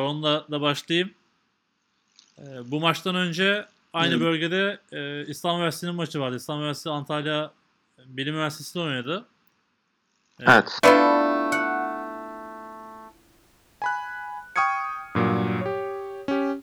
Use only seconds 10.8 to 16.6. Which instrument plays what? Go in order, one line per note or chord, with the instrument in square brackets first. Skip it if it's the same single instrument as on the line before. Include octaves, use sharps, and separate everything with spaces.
[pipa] A3 B3 [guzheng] D4 E4 F4
[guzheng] F#5
[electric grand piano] G#5 B5 F#6
G5 C#6 D#6 F6 G#6 C#7
G2 A#2 F#3
G4 C#5
C#4 G4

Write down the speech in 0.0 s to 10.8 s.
Onunla da başlayayım. Ee, bu maçtan önce aynı hmm. bölgede e, İslam Üniversitesi'nin maçı vardı. İslam Üniversitesi Antalya Bilim Üniversitesi'nde oynadı. Evet.